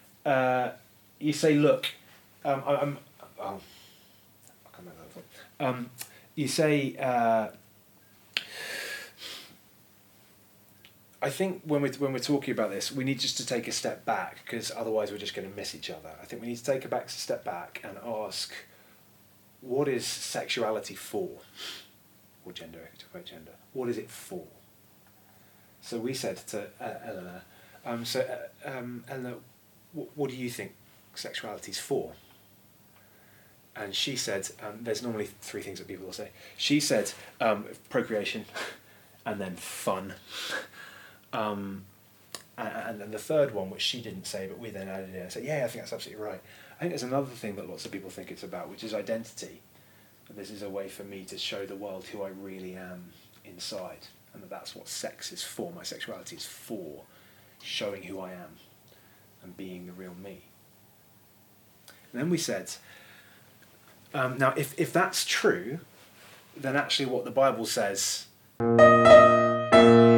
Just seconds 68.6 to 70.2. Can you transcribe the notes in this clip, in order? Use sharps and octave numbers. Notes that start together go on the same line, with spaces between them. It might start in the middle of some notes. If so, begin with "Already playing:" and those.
Already playing: A#2
D#5
E5
D#5
A#2 E5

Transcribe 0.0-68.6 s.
uh, you say, look, um, I, am oh, I can't remember um, You say, uh, I think when we're, when we're talking about this, we need just to take a step back because otherwise we're just going to miss each other. I think we need to take a back, step back and ask, what is sexuality for? Or gender, about gender. What is it for? So we said to uh, Eleanor, um, so uh, um, Eleanor, w- what do you think sexuality is for? And she said, um, there's normally three things that people will say. She said um, procreation, and then fun. Um, and then the third one, which she didn't say, but we then added in, I said, yeah, I think that's absolutely right. I think there's another thing that lots of people think it's about, which is identity. And this is a way for me to show the world who I really am inside. And that that's what sex is for. My sexuality is for showing who I am and being the real me. And then we said, um, now if, if that's true, then actually what the Bible says